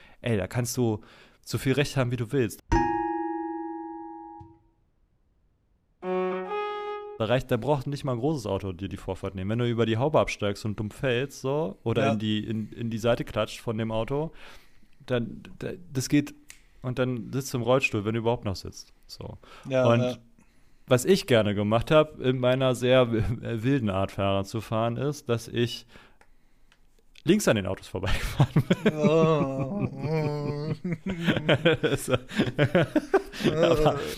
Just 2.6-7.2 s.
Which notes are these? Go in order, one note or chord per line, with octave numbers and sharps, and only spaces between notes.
E4 F4 G#5 A#5
F#3
G#4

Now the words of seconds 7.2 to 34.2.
Da reicht, da braucht nicht mal ein großes Auto dir die Vorfahrt nehmen. Wenn du über die Haube absteigst und dumm fällst, so, oder ja. in, die, in, in die Seite klatscht von dem Auto, dann, das geht, und dann sitzt du im Rollstuhl, wenn du überhaupt noch sitzt. So. Ja, und ja. Was ich gerne gemacht habe, in meiner sehr wilden Art Fahrer zu fahren, ist, dass ich links an den Autos vorbeigefahren bin. Oh. Aber,